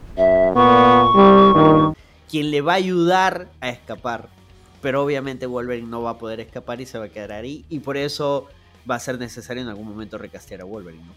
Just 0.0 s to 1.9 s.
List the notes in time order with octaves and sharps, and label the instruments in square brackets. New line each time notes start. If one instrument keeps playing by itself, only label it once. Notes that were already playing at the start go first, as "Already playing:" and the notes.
[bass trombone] F#2 [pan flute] E5
[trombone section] A#2 [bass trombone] B3 [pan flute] C#6
[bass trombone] C2 [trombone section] G3
[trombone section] G2 D#3 [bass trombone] A#2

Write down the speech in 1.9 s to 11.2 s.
quien le va a ayudar a escapar. Pero obviamente Wolverine no va a poder escapar y se va a quedar ahí y por eso va a ser necesario en algún momento recastear a Wolverine, ¿no?